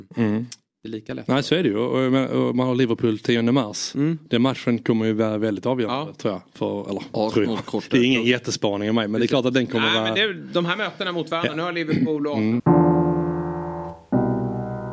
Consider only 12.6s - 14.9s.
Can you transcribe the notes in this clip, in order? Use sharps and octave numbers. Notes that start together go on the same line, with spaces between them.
E2 D3 F3
C2 B2